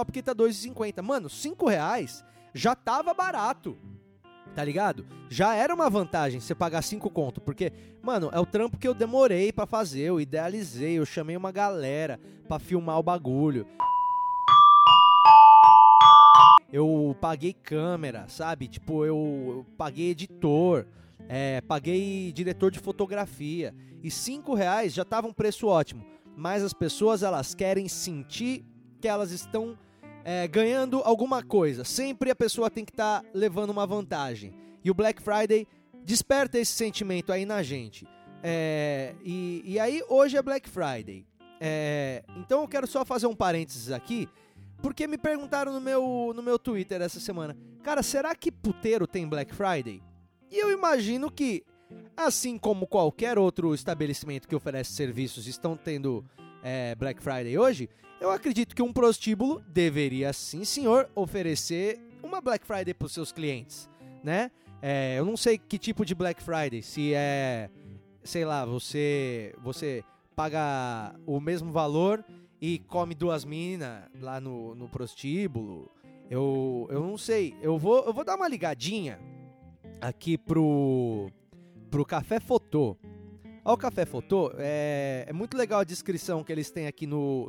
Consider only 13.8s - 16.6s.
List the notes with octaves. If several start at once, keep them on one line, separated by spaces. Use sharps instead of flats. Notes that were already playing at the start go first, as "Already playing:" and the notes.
Already playing: B5
D6
B5
A5
B5
D6
C6
B5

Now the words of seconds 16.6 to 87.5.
eu paguei câmera, sabe? Tipo, eu, eu paguei editor, é, paguei diretor de fotografia, e 5 reais já tava um preço ótimo, mas as pessoas, elas querem sentir que elas estão é, ganhando alguma coisa, sempre a pessoa tem que estar tá levando uma vantagem, e o Black Friday desperta esse sentimento aí na gente. É, e, e, aí, hoje é Black Friday. É, então eu quero só fazer um parênteses aqui, porque me perguntaram no meu, no meu Twitter essa semana: Cara, será que puteiro tem Black Friday? E eu imagino que, assim como qualquer outro estabelecimento que oferece serviços estão tendo é, Black Friday hoje, eu acredito que um prostíbulo deveria, sim senhor, oferecer uma Black Friday para os seus clientes, né? É, eu não sei que tipo de Black Friday, se é, sei lá, você você paga o mesmo valor e come duas minas lá no, no prostíbulo. Eu, eu não sei. Eu vou, eu vou dar uma ligadinha aqui pro, pro Café Fotô. Ó, o Café Fotô, é, é muito legal a descrição que eles têm aqui no,